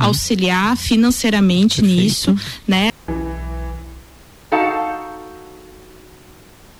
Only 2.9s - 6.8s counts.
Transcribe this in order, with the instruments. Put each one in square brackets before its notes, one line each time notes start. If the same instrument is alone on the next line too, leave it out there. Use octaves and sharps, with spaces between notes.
[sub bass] B1 [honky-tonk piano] E3
[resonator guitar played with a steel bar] D#4 F#4 A4 F5 F#5 A5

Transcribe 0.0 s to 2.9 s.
auxiliar auxiliar financeiramente Perfeito. nisso, né?